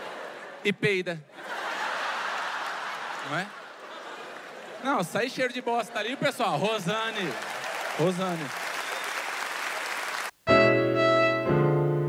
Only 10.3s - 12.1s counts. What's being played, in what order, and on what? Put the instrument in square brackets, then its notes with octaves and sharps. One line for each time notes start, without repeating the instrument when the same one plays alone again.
[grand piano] B2 G#3 C#4 E4 [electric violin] E5
[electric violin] E5
[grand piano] D3 F3 G#3 C4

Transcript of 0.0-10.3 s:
e peida. Não é? Não, sai cheiro de bosta ali, pessoal. Rosane. Rosane.